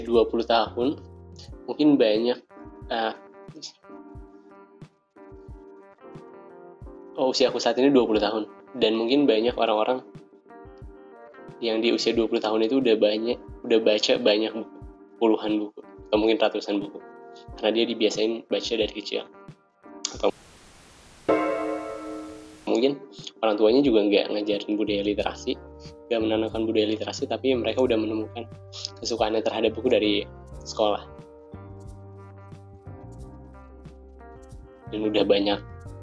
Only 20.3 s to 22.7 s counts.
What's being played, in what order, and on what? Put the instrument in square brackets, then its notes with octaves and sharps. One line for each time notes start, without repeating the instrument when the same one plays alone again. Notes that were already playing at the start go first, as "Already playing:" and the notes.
[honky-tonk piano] D#4 A4 C5 C#5 E5 F5